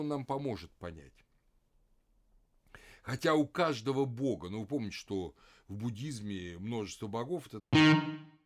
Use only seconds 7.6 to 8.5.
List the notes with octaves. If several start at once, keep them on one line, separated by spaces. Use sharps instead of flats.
D#3